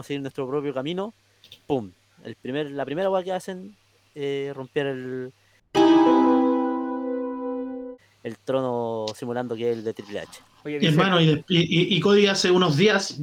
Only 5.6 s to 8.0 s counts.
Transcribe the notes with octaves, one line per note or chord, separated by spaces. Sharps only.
D#4 E4 G4 G#5 B5
C4 B4